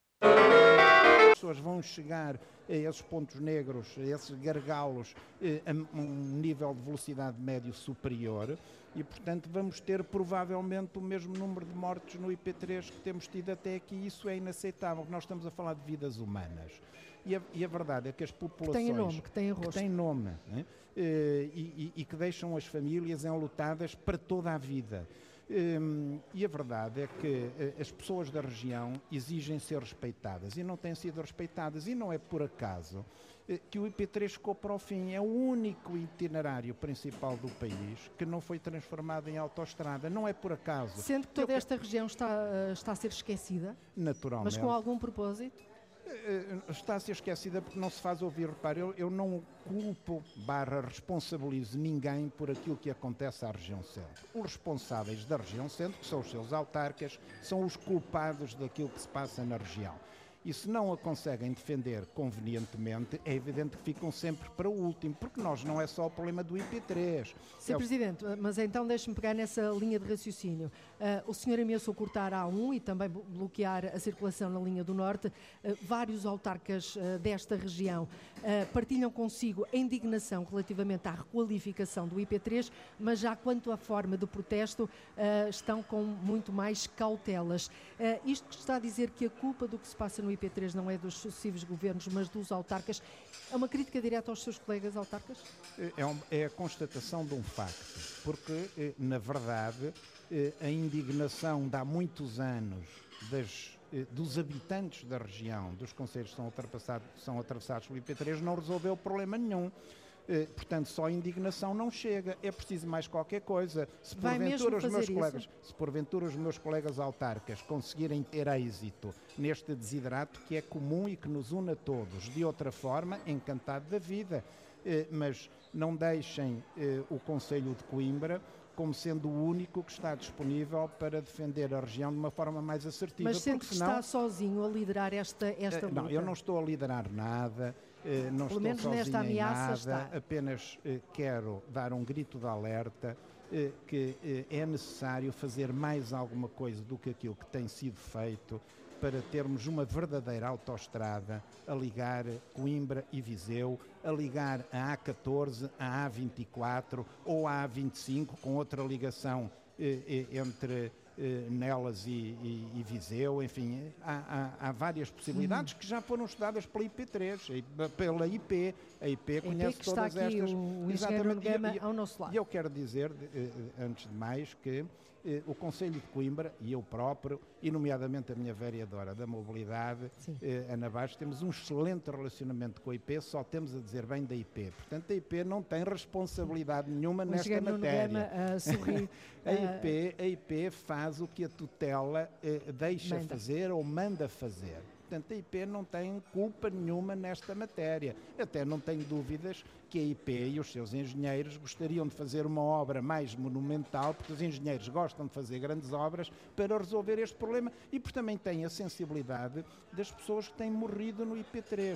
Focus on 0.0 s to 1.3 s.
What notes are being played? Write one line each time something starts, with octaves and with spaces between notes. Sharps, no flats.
C#3 F#3 G#3 A3
C3 G3 A3
E3 C#4 A#4
F#4 G4 E5
A#3 D#4 F4
A4